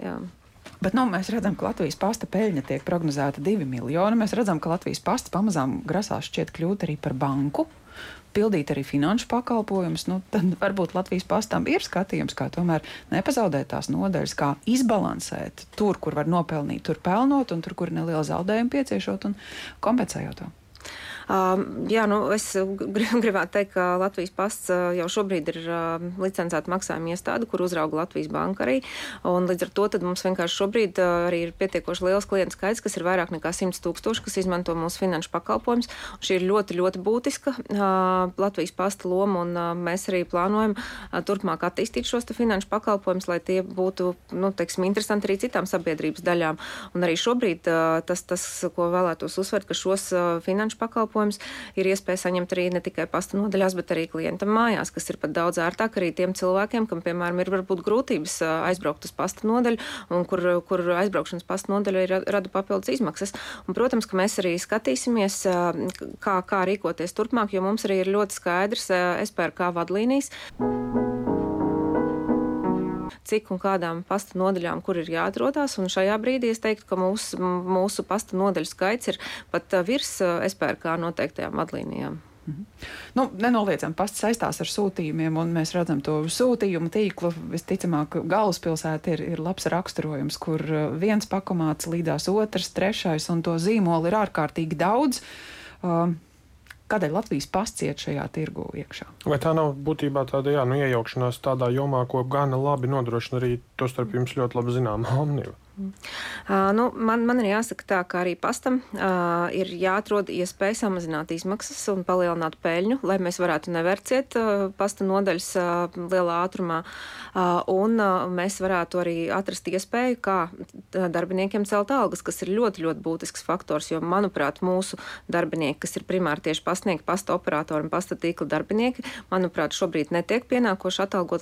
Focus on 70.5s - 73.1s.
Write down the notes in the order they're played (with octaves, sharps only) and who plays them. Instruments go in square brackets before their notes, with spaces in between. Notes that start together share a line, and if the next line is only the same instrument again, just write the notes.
[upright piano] B2 B3 G#4 B4
B2 B3 G#4 B4
F#2 D#3 G#3 D#4
F#2 D#3 G#3 D#4
D#3 B3 G#4 B4
D#3 B3 G#4 B4
D#3 F#3 B3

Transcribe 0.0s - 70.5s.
Jā. Jā. Bet nu, mēs redzam, ka Latvijas pasta peļņa tiek prognozēta 2 miljoni. Mēs redzam, ka Latvijas pasta pamazām grasās šķiet kļūt arī par banku pildīt arī finanšu pakalpojumus, nu, tad varbūt Latvijas pastām ir skatījums, kā tomēr nepazaudēt tās nodaļas, kā izbalansēt tur, kur var nopelnīt, tur pelnot, un tur, kur ir neliela zaudējuma pieciešot un kompensējot to. Um, jā, nu, es gribētu teikt, ka Latvijas pasts uh, jau šobrīd ir uh, licencēta maksājuma iestāde, kur uzrauga Latvijas banka arī. Līdz ar to mums vienkārši šobrīd uh, arī ir pietiekoši liels klientu skaits, kas ir vairāk nekā 100 tūkstoši, kas izmanto mūsu finanšu pakalpojumus. Šī ir ļoti, ļoti būtiska Latvijas pasta loma, un mēs arī plānojam turpmāk attīstīt šos finanšu pakalpojumus, lai tie būtu nu, teiksim, interesanti arī citām sabiedrības daļām. Un arī šobrīd tas, tas ko vēlētos uzsvērt, ka šos finanšu pakalpojumus, ir iespēja saņemt arī ne tikai pasta nodaļās, bet arī klientam mājās, kas ir pat daudz ērtāk arī tiem cilvēkiem, kam, piemēram, ir varbūt grūtības aizbraukt uz pasta nodaļu, un kur, kur aizbraukšanas pasta nodaļa ir rada papildus izmaksas. Un, protams, ka mēs arī skatīsimies, kā, kā rīkoties turpmāk, jo mums arī ir ļoti skaidrs SPRK vadlīnijas,